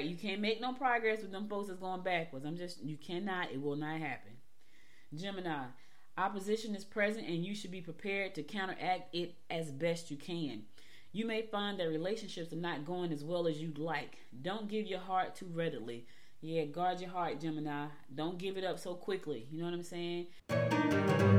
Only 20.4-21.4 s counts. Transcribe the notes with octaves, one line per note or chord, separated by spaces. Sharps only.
A#2 E3 C#5
D4 D#4 A#4
D#3 G3
C#3 E3
G#2 B2 G3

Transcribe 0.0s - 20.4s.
You can't make no progress with them folks that's going backwards. I'm just you cannot. It will not happen. Gemini, opposition is present, and you should be prepared to counteract it as best you can. You may find that relationships are not going as well as you'd like. Don't give your heart too readily. Yeah, guard your heart, Gemini. Don't give it up so quickly. You know what I'm saying?